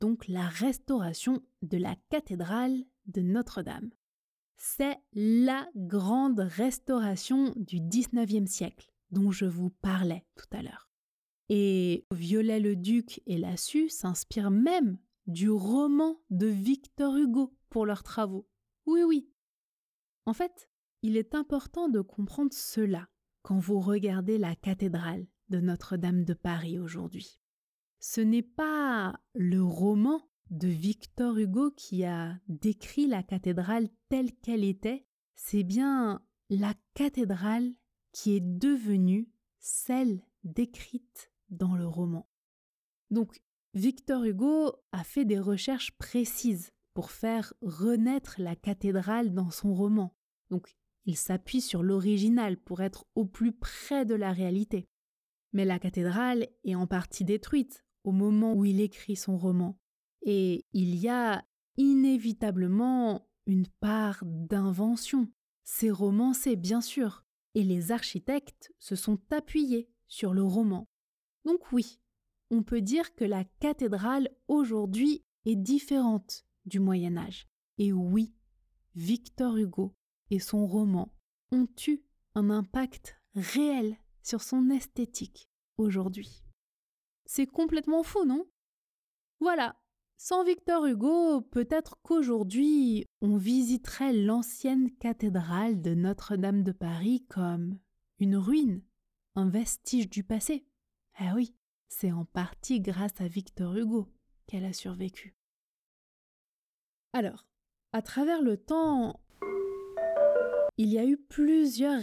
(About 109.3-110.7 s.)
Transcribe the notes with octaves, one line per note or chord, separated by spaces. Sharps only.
G4
E5
D5
B4
D5